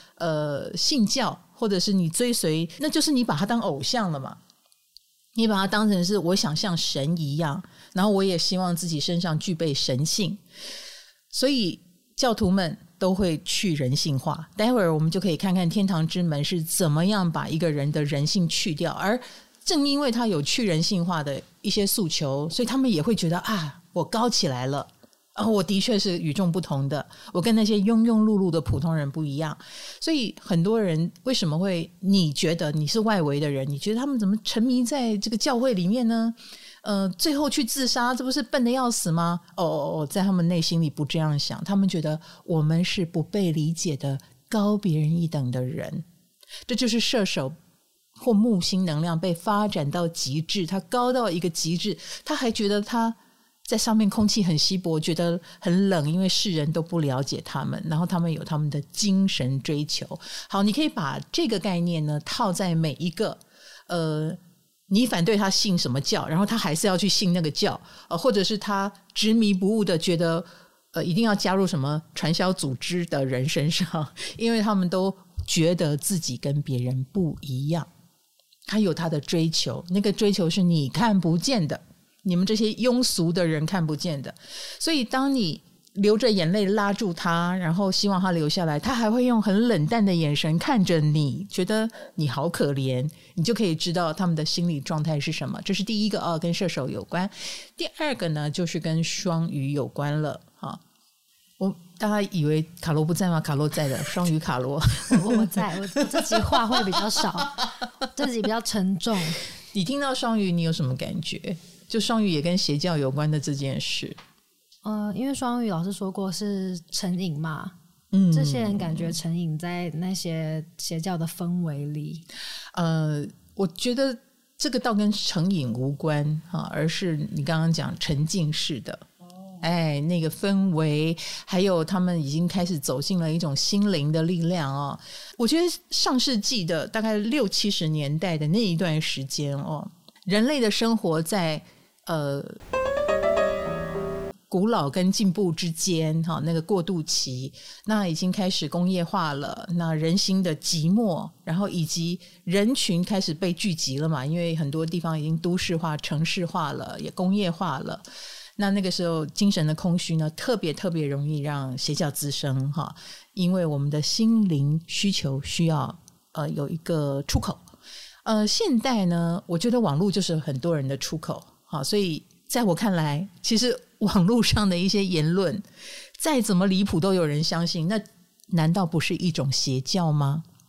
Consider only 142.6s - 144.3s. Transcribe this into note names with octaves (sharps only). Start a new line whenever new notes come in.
C5
C#5
D5
G3 C#5 D#5
D5 E5
G3 C#5 D#5
E2
G3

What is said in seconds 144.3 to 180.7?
古老跟进步之间哈，那个过渡期，那已经开始工业化了，那人心的寂寞，然后以及人群开始被聚集了嘛，因为很多地方已经都市化、城市化了，也工业化了。那那个时候，精神的空虚呢，特别特别容易让邪教滋生哈，因为我们的心灵需求需要呃有一个出口。呃，现代呢，我觉得网络就是很多人的出口，好，所以在我看来，其实网络上的一些言论再怎么离谱，都有人相信，那难道不是一种邪教吗？